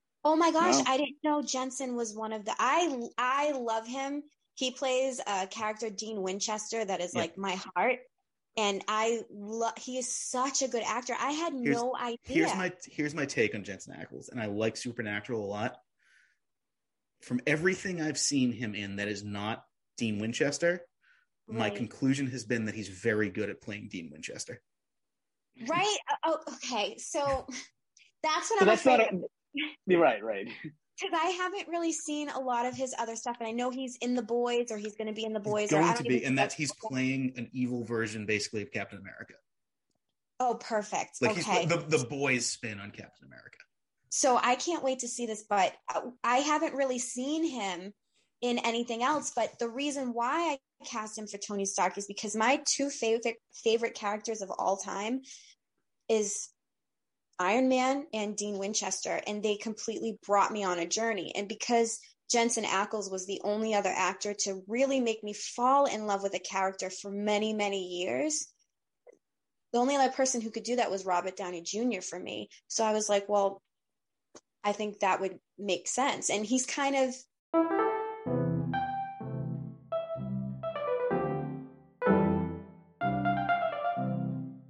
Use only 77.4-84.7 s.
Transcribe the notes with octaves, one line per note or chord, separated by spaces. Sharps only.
E4
G4
A4
E2 C3 E3 B3
G5
D2 C3 E3 A3
E5
C2 C3 G3
E5
D5
B4
B4
D2 D3 F3 A3 C4 G4
B4
F2 E3 G3 A4
C2 C3 G3 D4 F5
F5
G5
F5
E5
D5
F5
C3 E3 G3 C4